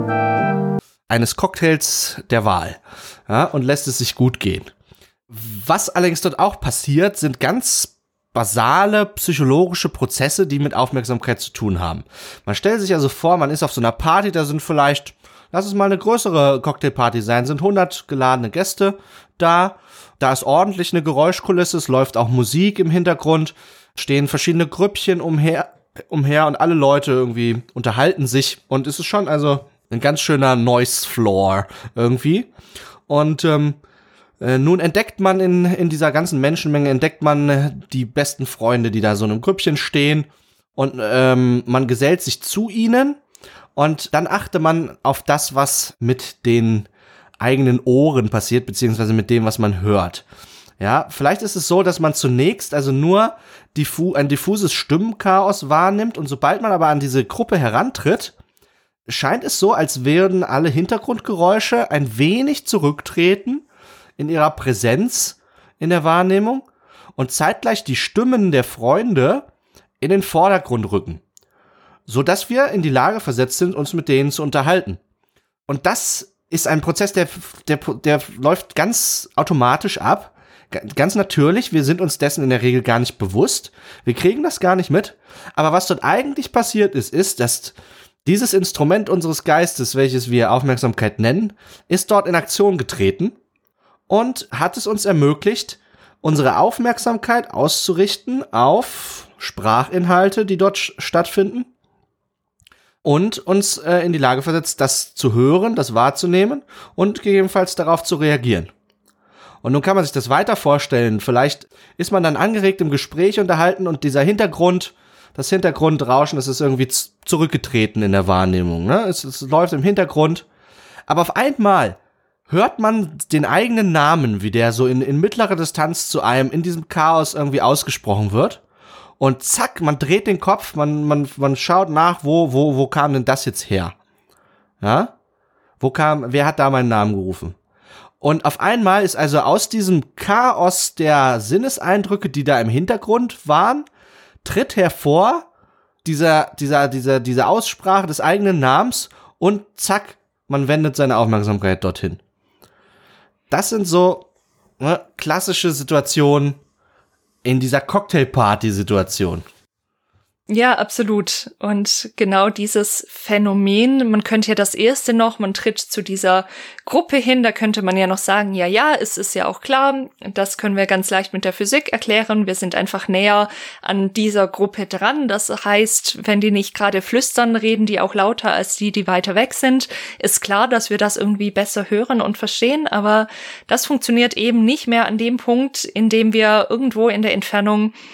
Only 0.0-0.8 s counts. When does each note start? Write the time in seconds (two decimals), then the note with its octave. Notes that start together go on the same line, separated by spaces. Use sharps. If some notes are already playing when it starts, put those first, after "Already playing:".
Already playing: A2 E3 A#3 D4
0.08 E5 G5
0.38 D3 G3 A#3